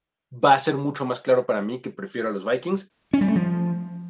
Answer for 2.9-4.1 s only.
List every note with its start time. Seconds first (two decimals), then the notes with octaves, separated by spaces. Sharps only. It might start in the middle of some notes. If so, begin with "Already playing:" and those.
3.13 C#4
3.21 G3
3.28 A3
3.35 F3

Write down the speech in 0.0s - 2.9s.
va a ser mucho más claro para mí que prefiero a los Vikings.